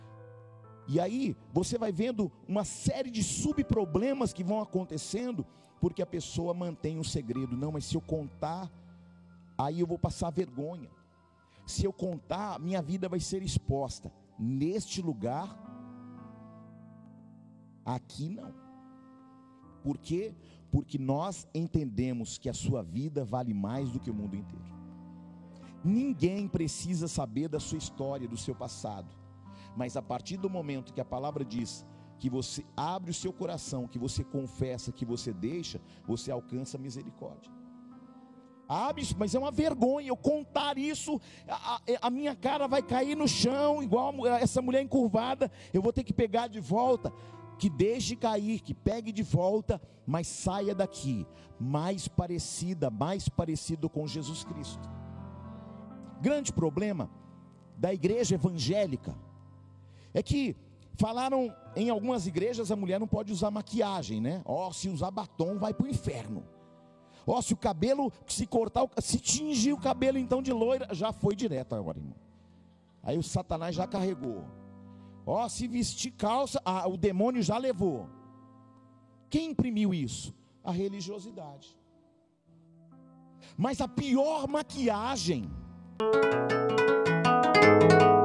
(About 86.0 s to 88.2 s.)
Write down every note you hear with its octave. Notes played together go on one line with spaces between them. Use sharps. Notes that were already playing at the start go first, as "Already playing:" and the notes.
Already playing: A3
C#4
B4
B2
B2 A4
A3
B4
C#4
E3 B4
B3
D#4
G#4
G#2 A4
E3
F#4
B3